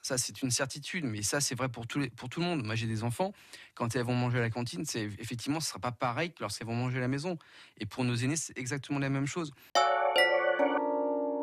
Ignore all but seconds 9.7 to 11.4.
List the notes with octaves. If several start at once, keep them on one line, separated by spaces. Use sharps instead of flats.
F#4 A4 C#5 D5 F5 F#5 G#5 E6
F3 C5 C#6 B6
C#4 D4 A#4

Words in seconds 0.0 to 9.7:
Ça, c'est une certitude, mais ça, c'est vrai pour, les, pour tout le monde. Moi, j'ai des enfants, quand elles vont manger à la cantine, c'est effectivement, ce sera pas pareil que lorsqu'elles vont manger à la maison. Et pour nos aînés, c'est exactement la même chose.